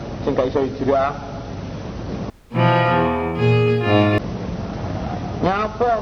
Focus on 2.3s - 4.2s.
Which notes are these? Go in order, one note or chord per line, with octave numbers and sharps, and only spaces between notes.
B2 E3 F3
E2
A#2 G#4
G#2 F4